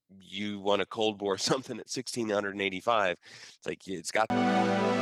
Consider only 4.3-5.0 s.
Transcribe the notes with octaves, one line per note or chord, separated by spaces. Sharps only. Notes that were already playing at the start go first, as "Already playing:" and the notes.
Already playing: A2 G3 B3 F#5
E5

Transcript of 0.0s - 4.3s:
you want to cold bore something at 1685. It's like it's got